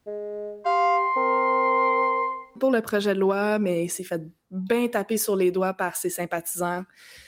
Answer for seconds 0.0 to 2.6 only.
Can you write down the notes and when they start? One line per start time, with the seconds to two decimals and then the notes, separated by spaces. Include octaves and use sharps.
0.07 G#3
0.66 G4 F5 C6
1.16 C4 A#4